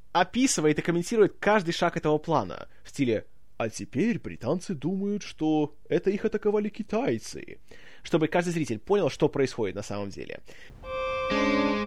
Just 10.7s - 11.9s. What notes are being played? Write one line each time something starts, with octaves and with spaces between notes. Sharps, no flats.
C5 D6
G#3 C#4 D4